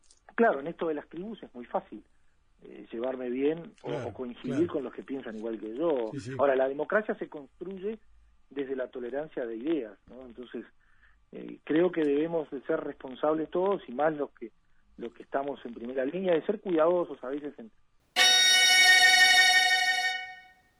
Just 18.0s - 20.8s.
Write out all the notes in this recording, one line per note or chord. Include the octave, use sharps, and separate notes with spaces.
F#5 A#6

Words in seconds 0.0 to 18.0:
claro, en esto de las tribus es muy fácil eh, llevarme bien o, coincidir con los que piensan igual que yo. Ahora, la democracia se construye desde la tolerancia de ideas, ¿no? Entonces, eh, creo que debemos de ser responsables todos y más los que los que estamos en primera línea, de ser cuidadosos a veces en,